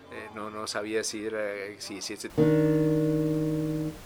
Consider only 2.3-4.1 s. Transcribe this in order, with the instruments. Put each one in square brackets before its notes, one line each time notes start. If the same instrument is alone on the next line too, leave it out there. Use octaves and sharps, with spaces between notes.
[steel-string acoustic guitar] D#3 D4